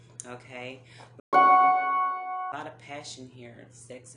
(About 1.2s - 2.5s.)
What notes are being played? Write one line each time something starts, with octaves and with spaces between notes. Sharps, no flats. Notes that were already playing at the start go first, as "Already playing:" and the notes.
F#5 C#6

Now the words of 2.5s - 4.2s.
lot of passion here sex